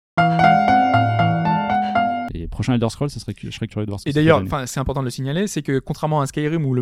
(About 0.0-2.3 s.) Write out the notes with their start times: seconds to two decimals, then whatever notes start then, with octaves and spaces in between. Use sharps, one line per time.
0.18 E3 F5
0.39 F#5
0.44 G#3 F5
0.68 C4 F#5
0.94 A2 F5
1.19 E3 F5
1.45 G#3 A5
1.70 G#3 F#5
1.95 B3 F5